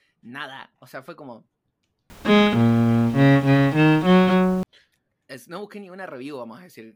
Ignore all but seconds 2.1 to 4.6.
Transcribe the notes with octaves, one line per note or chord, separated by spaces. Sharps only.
G#3
A#2
C#3
C#3
D#3
F#3